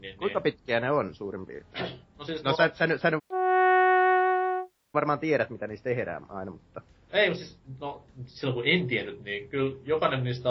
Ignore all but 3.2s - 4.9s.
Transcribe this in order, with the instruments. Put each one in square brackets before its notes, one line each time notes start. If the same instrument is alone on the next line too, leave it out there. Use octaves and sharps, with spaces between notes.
[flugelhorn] F#4